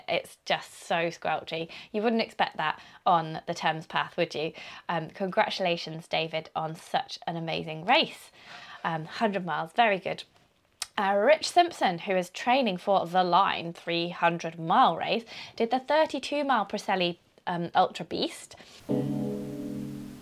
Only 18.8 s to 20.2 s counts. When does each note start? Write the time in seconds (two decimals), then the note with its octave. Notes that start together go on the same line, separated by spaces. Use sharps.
18.89 C#3 G#3 B3 D4